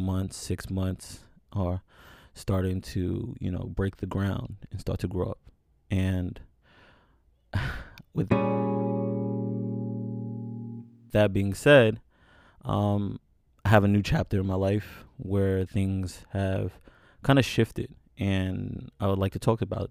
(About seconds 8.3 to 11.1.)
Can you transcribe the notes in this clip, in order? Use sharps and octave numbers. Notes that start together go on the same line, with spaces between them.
A#2 G3 C#4 G#4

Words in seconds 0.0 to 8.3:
months, six months, are starting to you know break the ground and start to grow up. And with